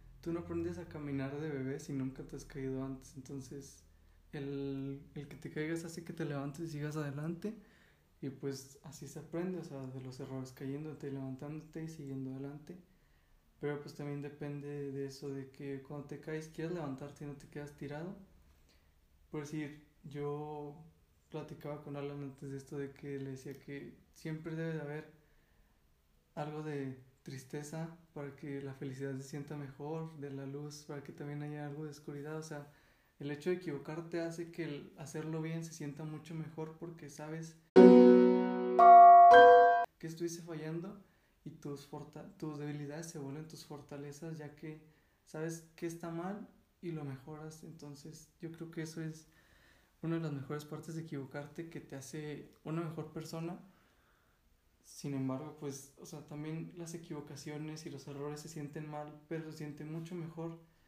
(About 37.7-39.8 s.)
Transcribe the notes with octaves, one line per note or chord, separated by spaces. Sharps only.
F#3 B3 F#4
F5 C#6 D6
B4 G6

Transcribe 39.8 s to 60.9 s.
que estuviste fallando y tus, tus debilidades se vuelven tus fortalezas ya que sabes que está mal y lo mejoras. Entonces yo creo que eso es una de las mejores partes de equivocarte que te hace una mejor persona. Sin embargo, pues, o sea, también las equivocaciones y los errores se sienten mal, pero se siente mucho mejor